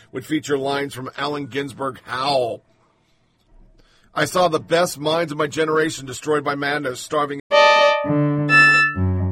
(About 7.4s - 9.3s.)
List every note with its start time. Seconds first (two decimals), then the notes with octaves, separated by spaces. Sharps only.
7.52 D5 D#5 A5
8.05 D3
8.49 E6 A6
8.95 F#2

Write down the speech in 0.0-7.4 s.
would feature lines from Allen Ginsberg Howl. I saw the best minds of my generation destroyed by madness, starving,